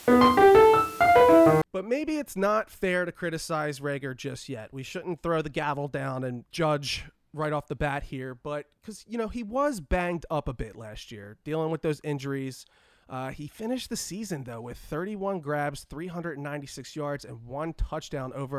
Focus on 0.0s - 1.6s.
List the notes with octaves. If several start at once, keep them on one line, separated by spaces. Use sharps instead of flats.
B3
C6
G4
A4
E6
F5
B4
E4
D#3